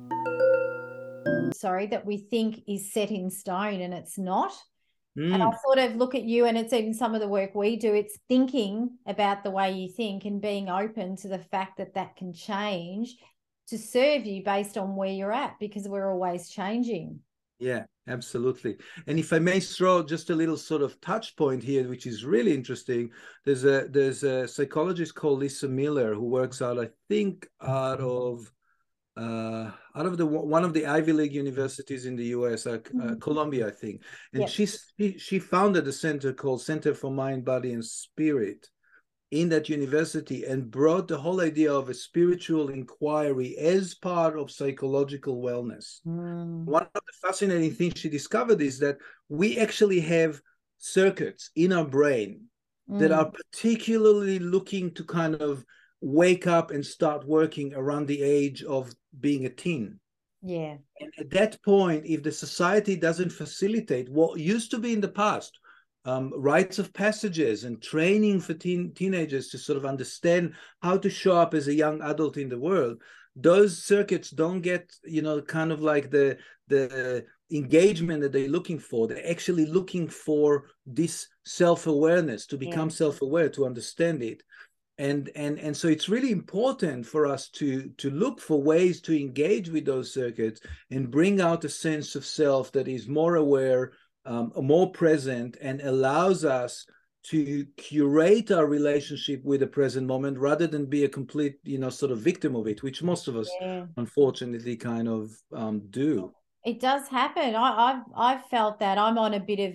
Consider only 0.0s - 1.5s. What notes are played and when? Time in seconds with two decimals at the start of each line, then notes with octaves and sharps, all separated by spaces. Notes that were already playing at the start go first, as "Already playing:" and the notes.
Already playing: B2 B3
0.11 E4
0.26 B4
0.40 C5
0.54 B4
1.25 C3 E3 B3 D4 F4 D5